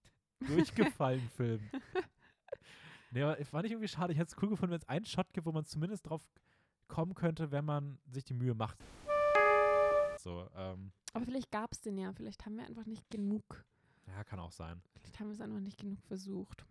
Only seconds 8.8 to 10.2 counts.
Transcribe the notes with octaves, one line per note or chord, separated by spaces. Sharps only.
D5
G#4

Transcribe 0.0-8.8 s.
Durchgefallen Film. Nee, aber fand ich irgendwie schade. Ich hätte es cool gefunden, wenn es einen Shot gibt, wo man zumindest drauf kommen könnte, wenn man sich die Mühe macht.